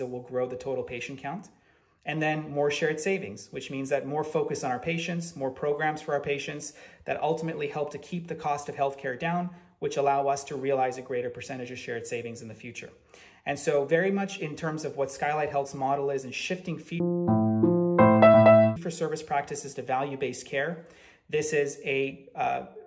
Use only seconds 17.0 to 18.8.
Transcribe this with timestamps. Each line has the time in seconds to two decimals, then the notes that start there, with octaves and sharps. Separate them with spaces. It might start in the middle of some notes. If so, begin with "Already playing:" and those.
Already playing: F3
17.27 A2
17.63 F3
17.98 A2 C5
18.22 E5
18.34 A2
18.46 E5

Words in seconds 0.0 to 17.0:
that we'll grow the total patient count. And then more shared savings, which means that more focus on our patients, more programs for our patients that ultimately help to keep the cost of healthcare down which allow us to realize a greater percentage of shared savings in the future. And so, very much in terms of what Skylight Health's model is in shifting fee